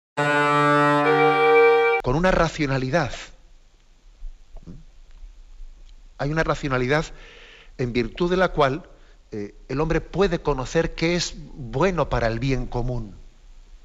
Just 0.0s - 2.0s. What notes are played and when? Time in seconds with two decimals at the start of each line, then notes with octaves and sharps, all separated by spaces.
0.18 D3
1.05 G4 A#4